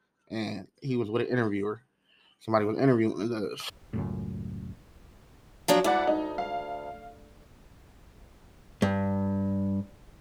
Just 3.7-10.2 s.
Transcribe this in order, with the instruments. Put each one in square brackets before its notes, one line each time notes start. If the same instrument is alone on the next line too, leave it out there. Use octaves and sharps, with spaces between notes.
[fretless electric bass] C#2 F#2 A2
[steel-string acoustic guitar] F3 F#3 D4
[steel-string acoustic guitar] D2 [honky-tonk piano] E4 D5 F#5
[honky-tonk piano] D#4
F5
[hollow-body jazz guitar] G2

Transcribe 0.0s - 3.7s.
and he was with an interviewer. Somebody was interviewing us.